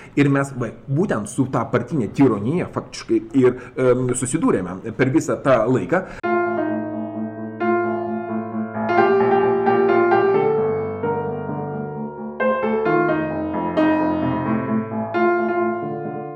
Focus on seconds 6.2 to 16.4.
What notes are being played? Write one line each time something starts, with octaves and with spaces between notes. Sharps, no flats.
A1 F4
A1
D#4
A2
A1
A2
A2
A2 F4
A1
A1
A2
A2
A1
F4
A#1 G4
A#1
G4
A#1
A#2 G4
A#2 F4
A#1 G4
D3 A4
G1
G1
D3 A#4
G1
D3
D2
D2
D2
D2 C5
D2 A4
D#3 F4
F1 D#4
F1
F2
F1 D#4
F2
C3
A2
A2
A1
A2 F4
A1
F4
A2
D3
D3